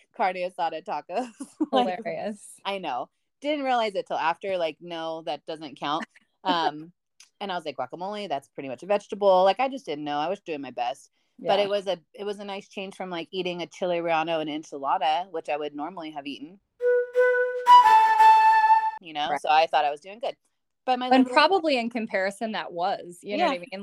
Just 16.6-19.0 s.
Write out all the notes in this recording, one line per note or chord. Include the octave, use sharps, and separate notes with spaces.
B4
B4
B5
A5
A5